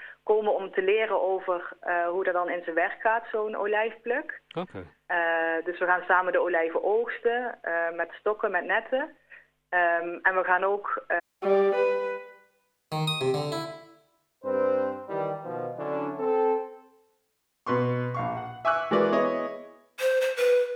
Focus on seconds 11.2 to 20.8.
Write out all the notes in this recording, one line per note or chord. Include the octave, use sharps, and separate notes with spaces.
G3
B4
D#3
D#6
C3
D3
E4
G2 C4 B4 C5
D#3 E3 G3
B2 D#3 F3
D3 F#3 C#4 D4 E4
C4 A4
B2 B4 C6 C#6
A#1 F5 C#6
F#5
E5 G#5 C#6 D6 E6 F#6
E3 G#3 F#4 A#4 B4 D5
B3 E4 G#4 C#5 D#5
C5
C5
B4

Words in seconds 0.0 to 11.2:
komen om te leren over uh, hoe dat dan in zijn werk gaat, zo'n olijfpluk. Okay. Uh, dus we gaan samen de olijven oogsten uh, met stokken, met netten. Um, en we gaan ook